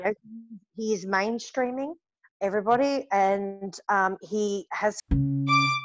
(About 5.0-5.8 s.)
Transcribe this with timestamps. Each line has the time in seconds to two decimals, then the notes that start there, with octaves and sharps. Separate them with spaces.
5.11 C#3
5.49 D6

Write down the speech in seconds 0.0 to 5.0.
You know, he is mainstreaming everybody, and um, he has